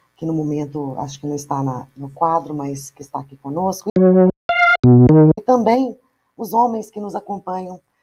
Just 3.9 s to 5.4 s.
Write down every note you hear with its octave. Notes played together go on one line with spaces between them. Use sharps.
F#3
F5
B2
D#3